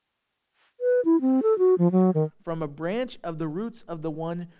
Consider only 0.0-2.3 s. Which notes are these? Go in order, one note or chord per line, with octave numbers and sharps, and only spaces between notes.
B4
E4
C4
A4
F#4
F3
F#3
D#3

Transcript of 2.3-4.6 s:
from a branch of the roots of the one